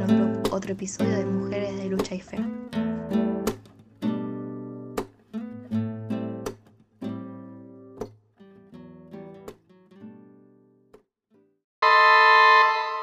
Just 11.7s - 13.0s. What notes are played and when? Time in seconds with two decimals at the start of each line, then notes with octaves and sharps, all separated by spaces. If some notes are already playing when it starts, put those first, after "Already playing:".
11.82 A4 D#5 B5 C6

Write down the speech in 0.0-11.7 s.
otro, otro episodio de Mujeres de Lucha y Fe.